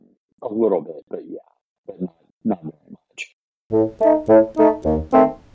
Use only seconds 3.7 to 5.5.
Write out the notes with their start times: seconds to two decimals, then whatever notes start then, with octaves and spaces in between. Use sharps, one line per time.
3.72 A2
4.00 A3 D#4
4.28 A2
4.57 A3 D#4
4.85 D#2
5.12 D#3 A3 C4